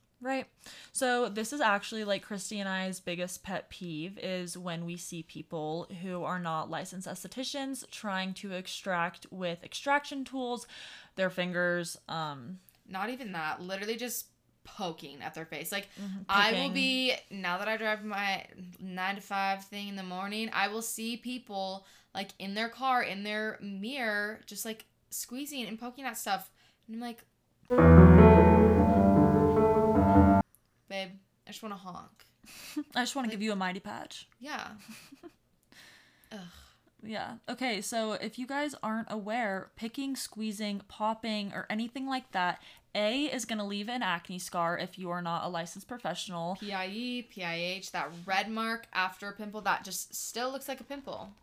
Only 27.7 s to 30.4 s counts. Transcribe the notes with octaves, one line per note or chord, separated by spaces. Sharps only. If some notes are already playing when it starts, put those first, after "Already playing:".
Already playing: B3
E2
F#3
A3
E3
A3
G2
G3
D3
A4
A3
A3
G2
G2